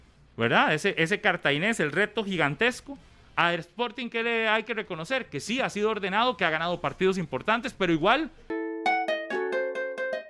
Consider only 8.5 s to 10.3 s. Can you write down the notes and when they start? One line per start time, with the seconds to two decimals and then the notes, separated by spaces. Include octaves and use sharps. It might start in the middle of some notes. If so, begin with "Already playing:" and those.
Already playing: E4 A4
8.86 F#5
9.08 D#5
9.30 C#4 F#4 A4 C#5
9.52 C5
9.75 C5
9.98 C5
10.13 D#5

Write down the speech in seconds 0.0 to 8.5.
¿verdad? Ese, ese cartaginés, el reto gigantesco. A Sporting que le hay que reconocer que sí ha sido ordenado, que ha ganado partidos importantes, pero igual